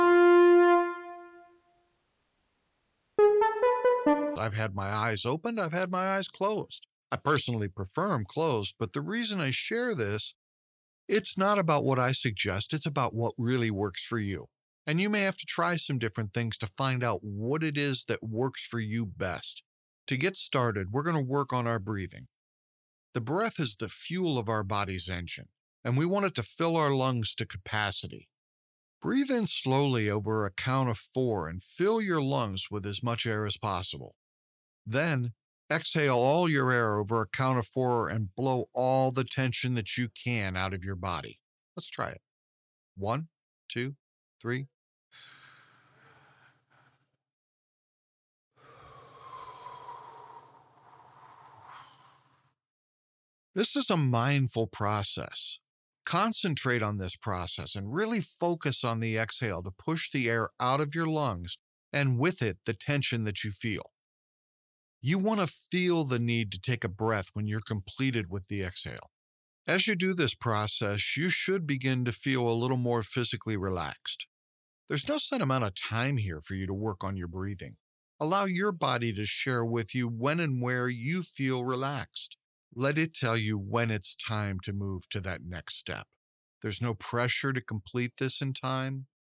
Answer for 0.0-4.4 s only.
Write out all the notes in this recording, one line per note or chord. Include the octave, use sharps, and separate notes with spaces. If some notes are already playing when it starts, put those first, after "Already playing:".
Already playing: F4
G#4
A4
B4
B4
D4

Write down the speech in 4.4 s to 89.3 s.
I've had my eyes opened, I've had my eyes closed. I personally prefer them closed, but the reason I share this, it's not about what I suggest, it's about what really works for you. And you may have to try some different things to find out what it is that works for you best. To get started, we're going to work on our breathing. The breath is the fuel of our body's engine, and we want it to fill our lungs to capacity. Breathe in slowly over a count of four and fill your lungs with as much air as possible. Then exhale all your air over a count of four and blow all the tension that you can out of your body. Let's try it. One, two, three. This is a mindful process. Concentrate on this process and really focus on the exhale to push the air out of your lungs and with it, the tension that you feel. You want to feel the need to take a breath when you're completed with the exhale. As you do this process, you should begin to feel a little more physically relaxed. There's no set amount of time here for you to work on your breathing. Allow your body to share with you when and where you feel relaxed. Let it tell you when it's time to move to that next step. There's no pressure to complete this in time.